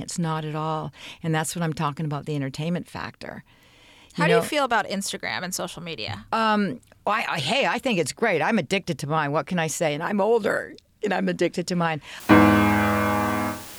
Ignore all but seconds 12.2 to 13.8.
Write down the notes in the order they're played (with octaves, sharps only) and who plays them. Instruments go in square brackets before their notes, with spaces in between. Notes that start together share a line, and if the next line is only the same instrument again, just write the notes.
[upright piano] E2 G#2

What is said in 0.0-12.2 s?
It's not at all, and that's what I'm talking about the entertainment factor. You How know, do you feel about Instagram and social media? Um, I, I, hey, I think it's great. I'm addicted to mine. What can I say? And I'm older, and I'm addicted to mine.